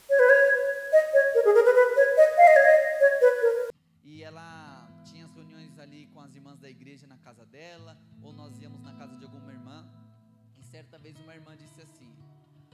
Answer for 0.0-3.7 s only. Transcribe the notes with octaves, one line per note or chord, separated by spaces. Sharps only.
C#5
B4
C#5
D#5
C#5
A#4
G#4
A#4
B4
B4
C#5
D#5
F5
D#5
C#5
D#5
C#5
B4
A#4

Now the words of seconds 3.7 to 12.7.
e ela tinha as reuniões ali com as irmãs da igreja na casa dela, ou nós íamos na casa de alguma irmã. E certa vez uma irmã disse assim: